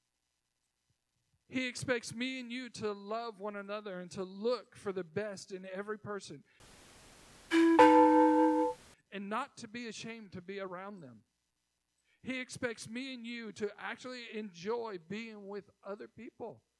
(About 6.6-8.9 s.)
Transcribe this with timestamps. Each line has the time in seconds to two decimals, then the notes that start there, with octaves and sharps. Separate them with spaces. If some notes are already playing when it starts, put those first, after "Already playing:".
7.52 E4
7.79 D#4 B4 A5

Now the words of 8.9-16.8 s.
and not to be ashamed to be around them. He expects me and you to actually enjoy being with other people